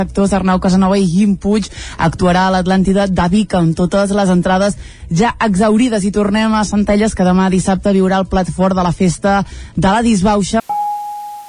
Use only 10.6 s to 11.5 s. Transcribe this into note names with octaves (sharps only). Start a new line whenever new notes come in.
G#5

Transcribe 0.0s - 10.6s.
actors Arnau Casanova i Guim Puig, actuarà a l'Atlàntida de Vic amb totes les entrades ja exaurides i tornem a Centelles que demà dissabte viurà el plat fort de la festa de la disbauxa